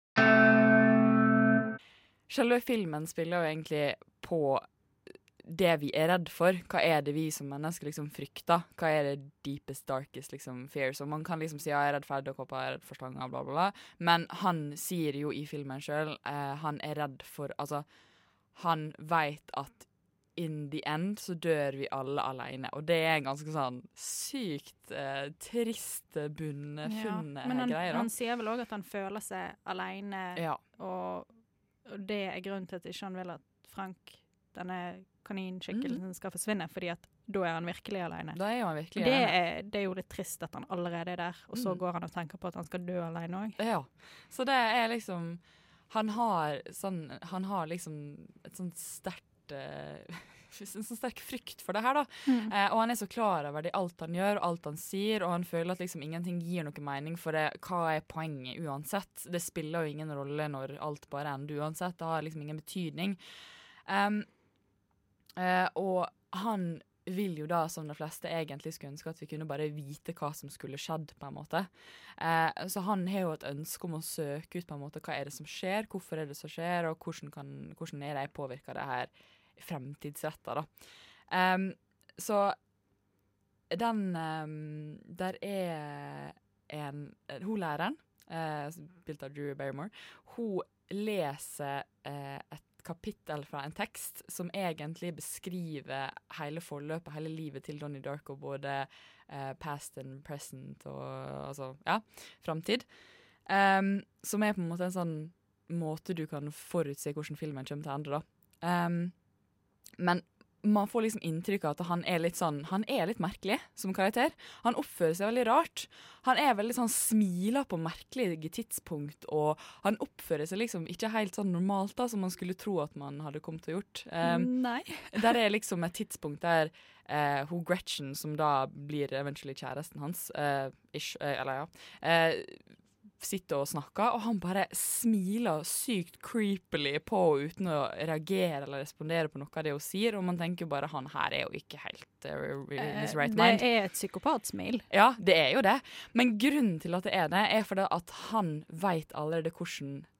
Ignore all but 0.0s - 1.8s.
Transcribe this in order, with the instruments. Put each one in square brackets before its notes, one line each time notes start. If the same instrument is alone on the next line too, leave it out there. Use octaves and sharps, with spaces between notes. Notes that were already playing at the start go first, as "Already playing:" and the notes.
[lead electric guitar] C3 A3